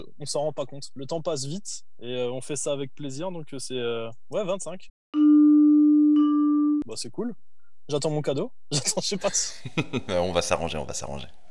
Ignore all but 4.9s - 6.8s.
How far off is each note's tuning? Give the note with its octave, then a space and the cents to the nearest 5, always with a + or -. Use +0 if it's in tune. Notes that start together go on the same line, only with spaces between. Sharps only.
D4 +30
D4 +10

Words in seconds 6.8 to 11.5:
Bah c'est cool. J'attends mon cadeau. J'attends, je sais pas on va s'arranger, on va s'arranger.